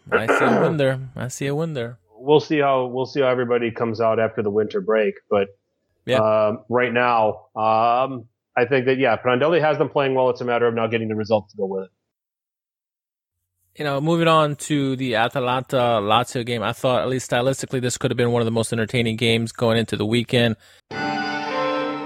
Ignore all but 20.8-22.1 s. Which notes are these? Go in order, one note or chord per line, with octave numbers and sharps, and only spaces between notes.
D3 G#3 A4 G5 F#6
C4 A#4 E6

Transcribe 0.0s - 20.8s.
I see a win there. I see a win there we'll see how we'll see how everybody comes out after the winter break. But yeah. um, right now, um, I think that yeah, Prandelli has them playing well. It's a matter of now getting the results to go with it. You know, moving on to the Atalanta Lazio game, I thought at least stylistically this could have been one of the most entertaining games going into the weekend.